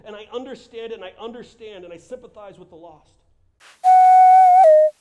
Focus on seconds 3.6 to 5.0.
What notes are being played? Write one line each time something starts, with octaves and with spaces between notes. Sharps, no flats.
F#5
D#5